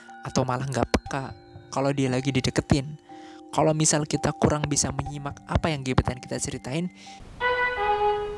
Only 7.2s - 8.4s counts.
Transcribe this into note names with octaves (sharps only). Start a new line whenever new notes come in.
B4
G#4